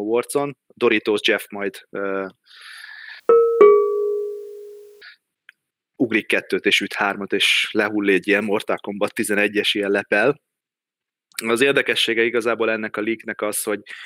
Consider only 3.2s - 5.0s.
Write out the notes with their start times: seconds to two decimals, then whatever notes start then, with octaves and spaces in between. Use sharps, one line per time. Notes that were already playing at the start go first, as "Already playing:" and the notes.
3.29 A#4
3.61 G#4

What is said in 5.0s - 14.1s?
ugrik kettőt és üt hármat, és lehull egy ilyen Mortal Kombat 11-es ilyen lepel. Az érdekessége igazából ennek a leaknek az, hogy